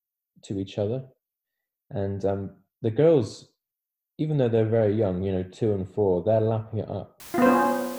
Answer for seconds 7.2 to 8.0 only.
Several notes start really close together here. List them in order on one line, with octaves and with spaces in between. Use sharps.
F4 B3 C5 C#4